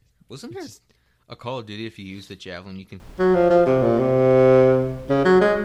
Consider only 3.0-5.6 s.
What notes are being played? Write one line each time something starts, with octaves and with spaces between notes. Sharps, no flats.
F#3
F3
F3
C3
A#2
C3
C#3
F#3
G#3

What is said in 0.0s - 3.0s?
Wasn't there a Call of Duty if you use the javelin, you can